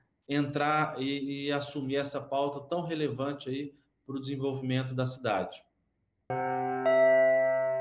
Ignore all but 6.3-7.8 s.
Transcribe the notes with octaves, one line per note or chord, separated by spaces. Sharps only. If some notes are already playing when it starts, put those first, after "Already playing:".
Already playing: C3 F#5
E5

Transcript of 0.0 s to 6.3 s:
entrar e, e, assumir essa pauta tão relevante aí para o desenvolvimento da cidade?